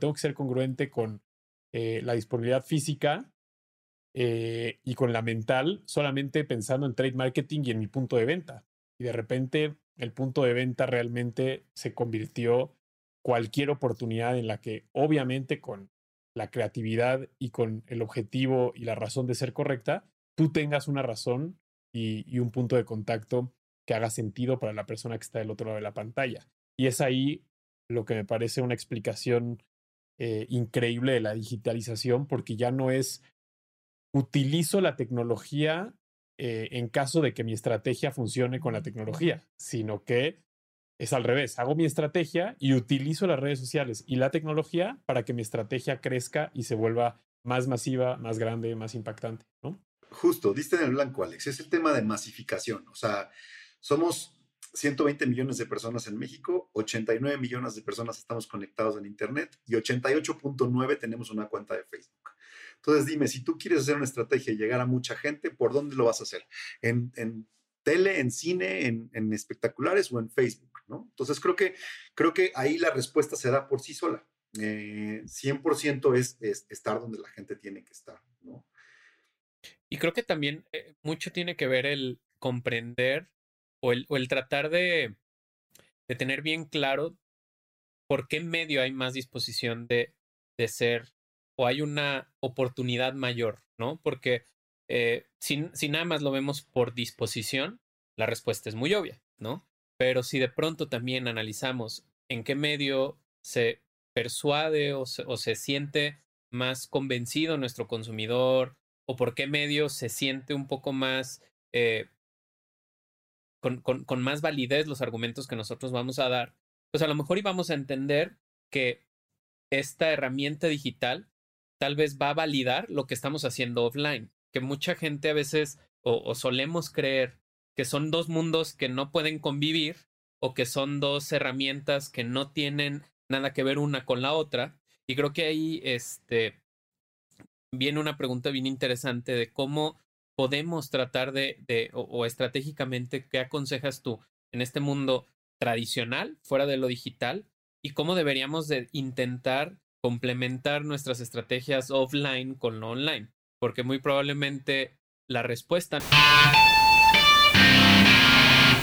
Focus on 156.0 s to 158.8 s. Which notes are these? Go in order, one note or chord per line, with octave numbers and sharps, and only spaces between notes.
D3
A5
D5
G2 C4
C3 A#3